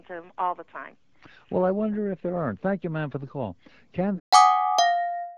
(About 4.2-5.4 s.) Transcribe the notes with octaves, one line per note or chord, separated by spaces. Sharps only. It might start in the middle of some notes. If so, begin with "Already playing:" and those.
F#5 G#5 D6 D#6
F5